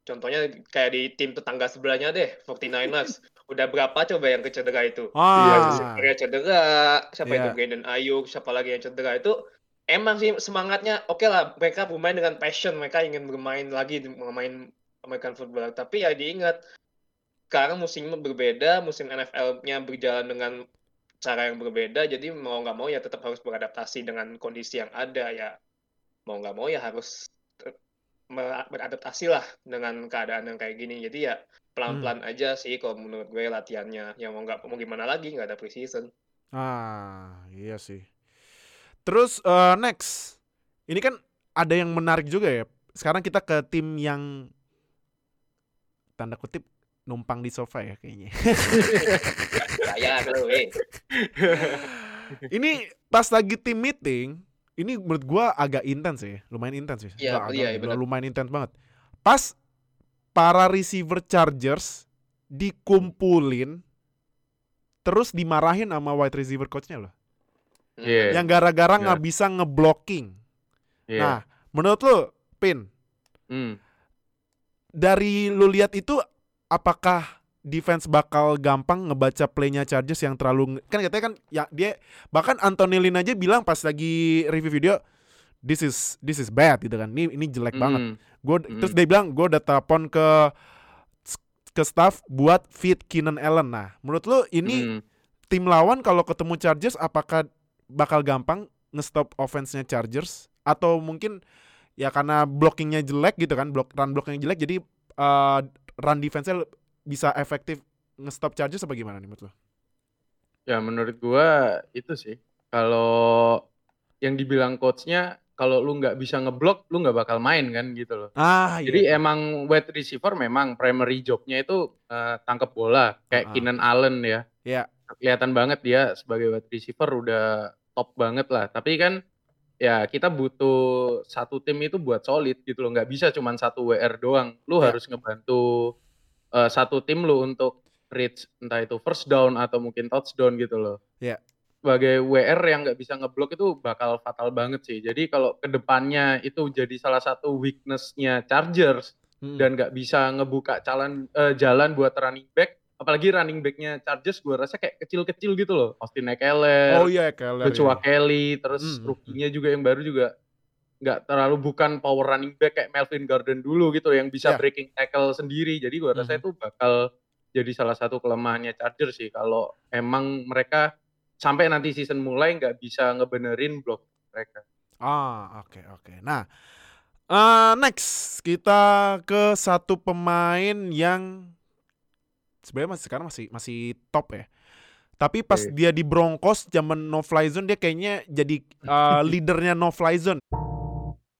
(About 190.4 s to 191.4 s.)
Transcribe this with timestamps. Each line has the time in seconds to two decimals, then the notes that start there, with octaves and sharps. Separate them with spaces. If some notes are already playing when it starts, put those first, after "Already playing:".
190.52 B1 A#2 D3 D#3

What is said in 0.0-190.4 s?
Contohnya kayak di tim tetangga sebelahnya deh, 49ers. udah berapa coba yang kecedera itu? Ah. Siapa cedera, siapa Iya. itu Brandon Ayuk, siapa lagi yang cedera itu emang sih semangatnya oke lah mereka bermain dengan passion, mereka ingin bermain lagi bermain American football. Tapi ya diingat sekarang musimnya berbeda, musim NFL-nya berjalan dengan cara yang berbeda, jadi mau nggak mau ya tetap harus beradaptasi dengan kondisi yang ada ya mau nggak mau ya harus beradaptasi lah dengan keadaan yang kayak gini. Jadi ya pelan-pelan aja sih kalau menurut gue latihannya. Ya mau nggak mau gimana lagi nggak ada preseason. Ah, iya sih. Terus eh, next, ini kan ada yang menarik juga ya. Sekarang kita ke tim yang tanda kutip numpang di sofa ya kayaknya. Saya kalau eh. ini pas lagi tim meeting, ini menurut gua agak intens ya, lumayan intens ya. Iya, iya, agak, benar. lumayan intens banget. Pas para receiver Chargers dikumpulin terus dimarahin sama wide receiver coachnya loh. Iya. Yang gara-gara Iya. nggak bisa ngeblocking. Iya. Nah, menurut lu, Pin, Hmm. dari lu lihat itu apakah defense bakal gampang ngebaca playnya Chargers yang terlalu kan katanya kan ya dia bahkan Anthony Lynn aja bilang pas lagi review video this is this is bad gitu kan. Ini ini jelek banget. Hmm. Gue Hmm. terus dia bilang gue udah telepon ke ke staff buat fit Keenan Allen. Nah, menurut lu ini Hmm. tim lawan kalau ketemu Chargers apakah bakal gampang ngestop offense-nya Chargers atau mungkin ya karena blockingnya jelek gitu kan, block run blockingnya jelek jadi uh, run defense-nya bisa efektif nge-stop Chargers apa gimana nih menurut lo? Ya menurut gua itu sih. Kalau yang dibilang coachnya kalau lu nggak bisa ngeblok, lu nggak bakal main kan gitu loh. Ah, Jadi emang wide receiver memang primary jobnya itu eh, tangkap bola kayak Ah. Keenan Allen ya. Iya. Kelihatan banget dia sebagai wide receiver udah top banget lah. Tapi kan ya kita butuh satu tim itu buat solid gitu loh. Nggak bisa cuman satu WR doang. Lu Ya. harus ngebantu eh, satu tim lu untuk reach entah itu first down atau mungkin touchdown gitu loh. Ya. Sebagai WR yang nggak bisa ngeblok itu bakal fatal banget sih. Jadi kalau ke depannya itu jadi salah satu weakness-nya Chargers Hmm. dan nggak bisa ngebuka jalan eh, jalan buat running back apalagi running backnya Chargers gue rasa kayak kecil-kecil gitu loh Austin Eckler, Oh iya, Keller. Joshua iya. Kelly terus Hmm. rookie-nya juga yang baru juga nggak terlalu bukan power running back kayak Melvin Gordon dulu gitu yang bisa Ya. breaking tackle sendiri jadi gue rasa Mhm. itu bakal jadi salah satu kelemahannya Chargers sih kalau emang mereka sampai nanti season mulai nggak bisa ngebenerin blok mereka Ah, oke oke. Nah, eh, next kita ke satu pemain yang sebenarnya masih sekarang masih masih top ya. Tapi pas Oke. dia di Broncos zaman no fly zone dia kayaknya jadi eh, leadernya no fly zone